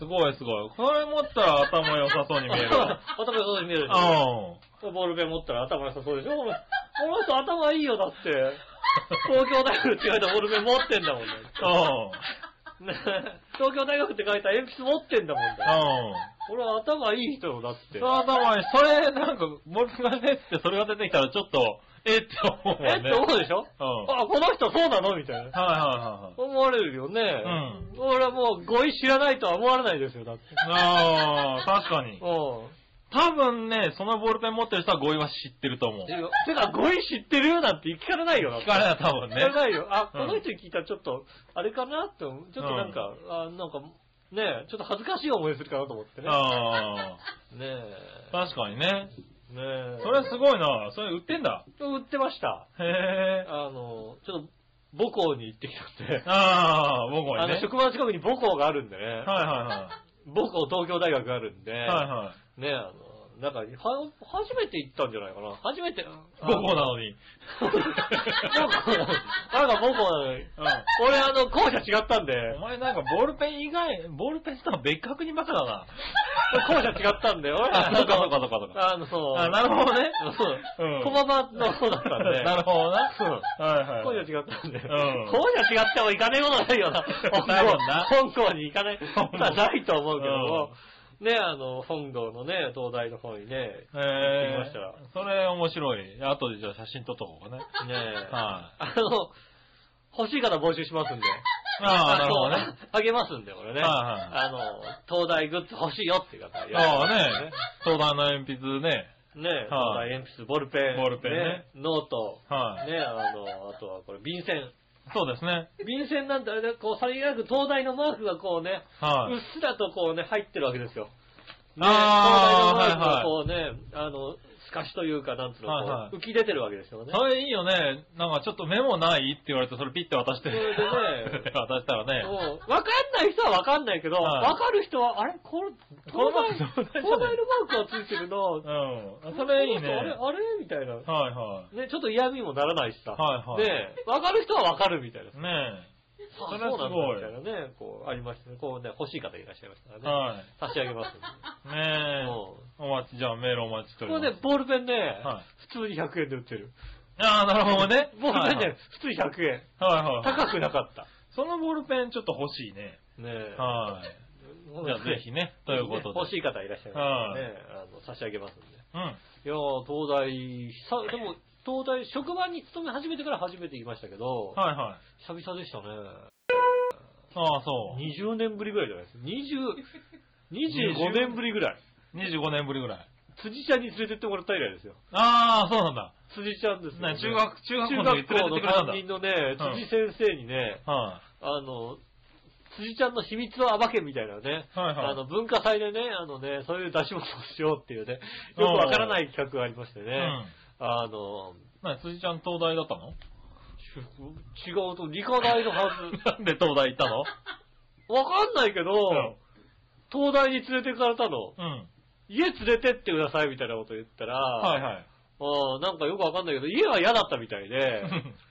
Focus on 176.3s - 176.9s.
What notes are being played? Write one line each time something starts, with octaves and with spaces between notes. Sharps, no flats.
B4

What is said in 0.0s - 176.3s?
すごいすごい。これ持ったら頭良さそうに見えるわ。頭良さそうに見えるでしょ。うボールペン持ったら頭良さそうでしょこの人頭いいよ、だって。東京大学って書いたボールペン持ってんだもんね。ん。うん。ね東京大学って書いた鉛筆持ってんだもんだ。うん。俺は頭いい人よだって。そう、頭に、それ、なんか、ボールペンがねって、それが出てきたらちょっと、えって思うもんね。えって思うでしょ？うん。あ、この人そうなの？みたいな。はいは思われるよね。う俺はもう語彙知らないとは思われないですよ、だって。いはい。ああ、確かに。うん。多分ね、そのボールペン持ってる人は語彙は知ってると思う。てか、語彙知ってるなんて聞かれないよ、だって聞かれない多分ね。聞かれないよ。あ、うんこの人に聞いたらちょっと、あれかなって思う。ちょっとなんか、あ、なんか、ねえ、ちょっと恥ずかしい思いするかなと思ってね。あねえ。あ、確かにね。ねえ。それすごいな。それ売ってんだ。売ってました。へえ。あの、ちょっと、母校に行ってきたんで。ああ、僕はね。あの、職場の近くに母校があるんでね。はいは母校東京大学があるんで。いはい。はいはい。ねえ、あの、なんか、は、初めて行ったんじゃないかな。初めて。母校なのに。母校なんか母校なのに。うん。俺、あの、校舎違ったんで、お前なんかボールペン以外、ボールペンとは別格にバカだな。校舎違ったんで、俺、あそうかそうかそうかそうかあの、そう。あ、なるほどね。そう。うん駒場の方だったんで。なるほどな。そうはいはい。校舎違ったんで。うん校舎違っても行かねえことないよな。ないもんな本校に行かない。ないと思うけども。ね、あの、本堂のね、東大の方にね、え行きましたー、それ面白い。後でじゃあ写真撮っとこうかね。ねはあの、欲しい方募集しますんで。ああ、なるほどね。あげますんで、俺ね。はいはいあの、東大グッズ欲しいよっていう方いらっしゃああね。東大の鉛筆ね。ね、はい東大鉛筆、ボールペン、ボールペンねノート、はいね、あの、あとはこれ、便箋。そうですね。便箋なんてあれで、こう、さりげなく東大のマークがこうね、はいうっすらとこうね、入ってるわけですよ。ね、東大のマークがはいこうね、あの、透かしというか、なんつうの、はいはい浮き出てるわけですよね。それいいよね。なんかちょっとメモないって言われてそれピッて渡して。それでね 渡したらね。もうわかんない人はわかんないけど、はいわかる人は、あれ？これ、この東大、マーク東大のマークがついてるなうん。それいいね。あれ、あれ？みたいな。はいはね、ちょっと嫌味もならないしさ。はいはいねわかる人はわかるみたいな。い。ねあそれはすごいそうなんだみたいなね、こう、ありましたね。こうね、欲しい方いらっしゃいましたからえ。ね。はい。差し上げますんで。ねえ。うお待ち、じゃあメールお待ちしております。これね、ボールペンね、はい普通に100円で売ってる。ああ、なるほどね。ボールペンはいね、普通に100円。はいはい。高くなかった。そのボールペンちょっと欲しいね。ねえ。はい。じゃあぜひね、ということで。欲しい方いらっしゃいますからね、あの、差し上げますんで。うん。いやー東大、さ、でも、東大、職場に勤め始めてから初めて行きましたけど、はいはい。久々でしたね。